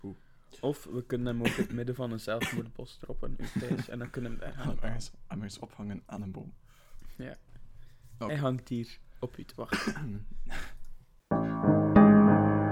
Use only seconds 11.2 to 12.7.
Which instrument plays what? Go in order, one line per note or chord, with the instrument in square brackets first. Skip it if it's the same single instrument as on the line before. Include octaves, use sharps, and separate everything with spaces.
[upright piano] A1
G#2 D#3
[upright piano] A1 [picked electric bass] G#3
[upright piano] G#2 D#3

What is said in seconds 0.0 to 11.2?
Of we kunnen hem ook in het midden van een zelfmoordbos droppen thuis. En dan kunnen we hem daar gaan. ergens, hem ergens ophangen aan een boom. Ja. Hij hangt hier op u te wachten.